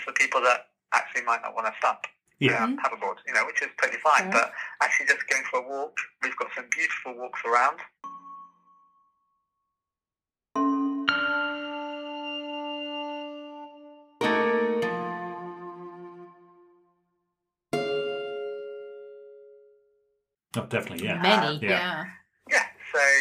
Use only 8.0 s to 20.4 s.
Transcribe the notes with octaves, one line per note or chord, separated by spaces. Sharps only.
C#6
C#4 A4 E5 C6
D4 F6
A3 A#3 D#4 F#4 A#4
F3
G#4 C#5 F5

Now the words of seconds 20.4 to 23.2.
Oh, definitely, yeah. Many. Yeah. Yeah. Yeah. So